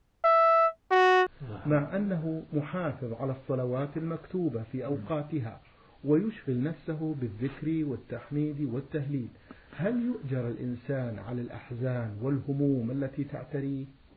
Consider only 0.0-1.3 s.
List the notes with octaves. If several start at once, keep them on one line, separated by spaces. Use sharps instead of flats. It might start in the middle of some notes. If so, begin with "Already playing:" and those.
E5
F#4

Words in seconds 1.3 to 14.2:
نعم. مع أنه محافظ على الصلوات المكتوبة في أوقاتها ويشغل نفسه بالذكر والتحميد والتهليل هل يؤجر الإنسان على الأحزان والهموم التي تعتريه